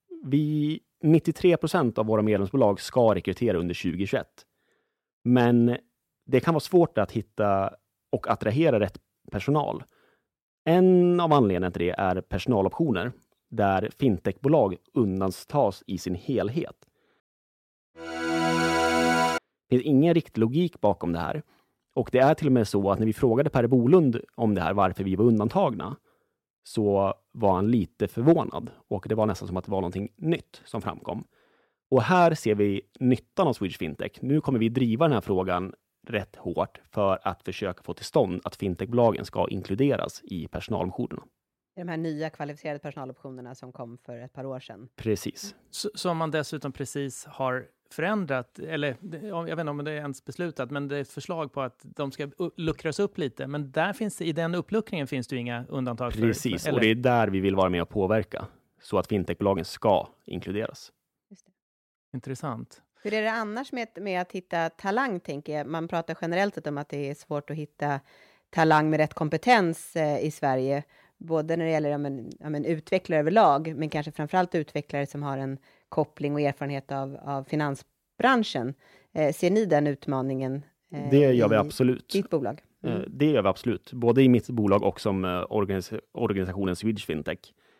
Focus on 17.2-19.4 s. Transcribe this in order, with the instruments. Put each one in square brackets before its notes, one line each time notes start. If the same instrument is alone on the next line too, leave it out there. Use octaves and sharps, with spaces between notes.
[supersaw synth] E2 E4 B4 F#5 F6 C#7